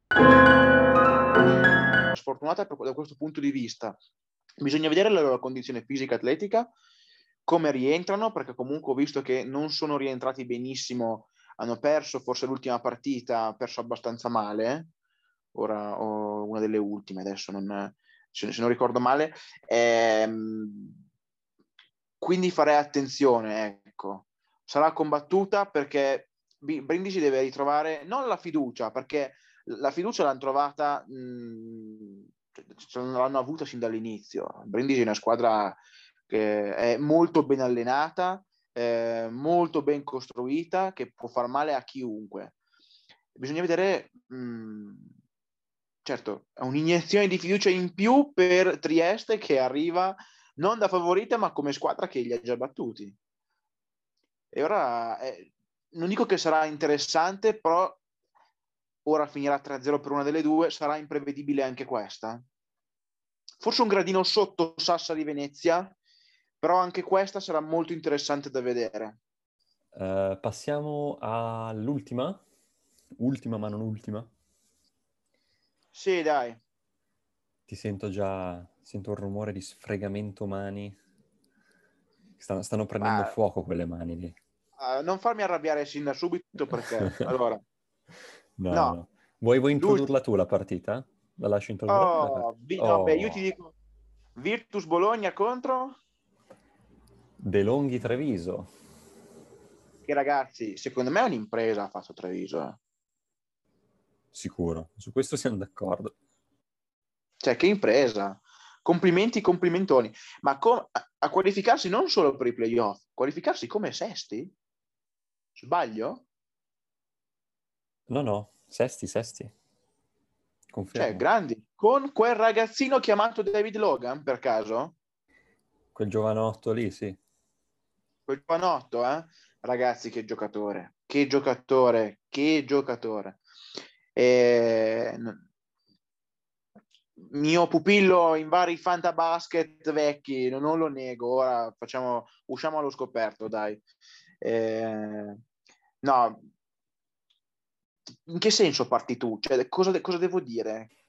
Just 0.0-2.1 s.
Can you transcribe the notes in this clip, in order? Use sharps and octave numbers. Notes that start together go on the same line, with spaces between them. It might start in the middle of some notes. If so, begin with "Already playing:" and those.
F#6
E2 C3 E3 A3 C4 G#6
G#6
F#6
D#6
E6
C3 F#3 A3 F#6
G#6
F#6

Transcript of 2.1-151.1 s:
sfortunata da questo punto di vista. Bisogna vedere la loro condizione fisica atletica, come rientrano, perché comunque ho visto che non sono rientrati benissimo, hanno perso forse l'ultima partita, perso abbastanza male, ora ho una delle ultime, adesso non, se, non ricordo male. Ehm, quindi farei attenzione, ecco. Sarà combattuta perché Brindisi deve ritrovare non la fiducia, perché la fiducia l'hanno trovata, mh, l'hanno avuta sin dall'inizio. Brindisi è una squadra che è molto ben allenata, eh, molto ben costruita, che può far male a chiunque. Bisogna vedere, mh, certo, un'iniezione di fiducia in più per Trieste che arriva non da favorita, ma come squadra che li ha già battuti. E ora eh, non dico che sarà interessante, però ora finirà 3-0 per una delle due, sarà imprevedibile anche questa. Forse un gradino sotto Sassa di Venezia, però anche questa sarà molto interessante da vedere. Uh, passiamo all'ultima, ultima ma non ultima. Sì, dai. Ti sento già, sento un rumore di sfregamento mani. Stanno, stanno prendendo ah. fuoco quelle mani lì. Uh, non farmi arrabbiare sin da subito perché allora no, no. no. Vuoi, vuoi introdurla tu la partita? La lascio introdurre? Oh, vi- oh. no, beh, io ti dico Virtus Bologna contro De Longhi Treviso. Che ragazzi, secondo me è un'impresa ha fatto Treviso. Eh. Sicuro, su questo siamo d'accordo. Cioè, che impresa. Complimenti, complimentoni. Ma com- a qualificarsi non solo per i playoff, qualificarsi come sesti? Sbaglio? No, no, sesti, sesti. Confermo. Cioè, grandi. Con quel ragazzino chiamato David Logan, per caso? Quel giovanotto lì, sì. Quel giovanotto, eh? Ragazzi, che giocatore. Che giocatore, che giocatore. E... Mio pupillo in vari fantabasket vecchi, non lo nego, ora facciamo, usciamo allo scoperto, dai. Eh, no, in che senso parti tu? Cioè, cosa, cosa devo dire?